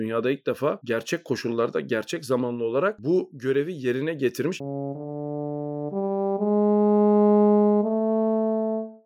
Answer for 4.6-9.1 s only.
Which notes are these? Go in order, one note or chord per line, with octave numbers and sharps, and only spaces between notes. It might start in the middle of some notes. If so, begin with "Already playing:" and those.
Already playing: C#3
D3
G3
G#3
A3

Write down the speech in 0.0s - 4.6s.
Dünyada ilk defa gerçek koşullarda gerçek zamanlı olarak bu görevi yerine getirmiş.